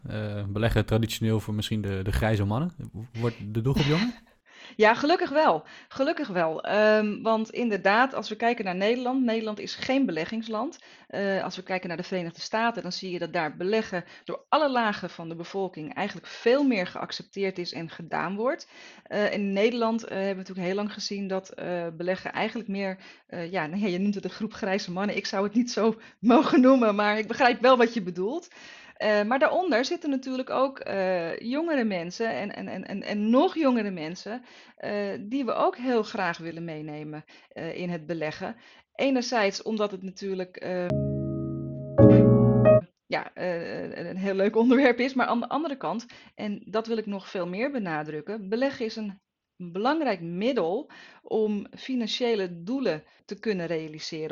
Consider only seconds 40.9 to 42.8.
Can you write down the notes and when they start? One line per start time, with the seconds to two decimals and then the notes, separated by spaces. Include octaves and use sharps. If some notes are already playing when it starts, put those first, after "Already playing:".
Already playing: E2 C#3 G#3 D#5
41.98 B1 A#2 G#3 C#5
42.65 D#5